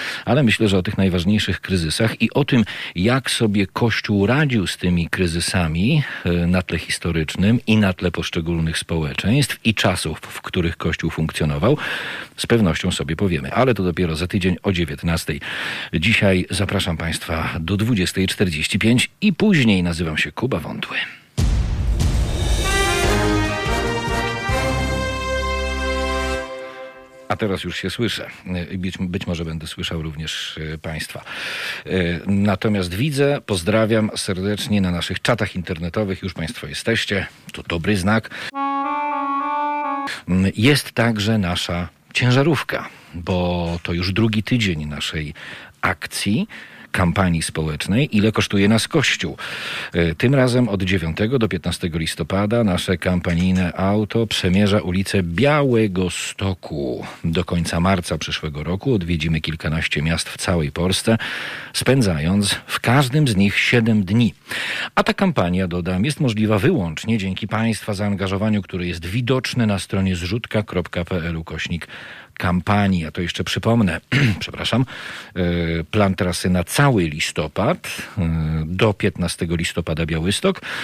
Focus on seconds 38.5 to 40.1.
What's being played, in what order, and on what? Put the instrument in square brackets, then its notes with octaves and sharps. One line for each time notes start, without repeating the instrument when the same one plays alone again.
[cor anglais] C#4
D4
C#4
D4
C#4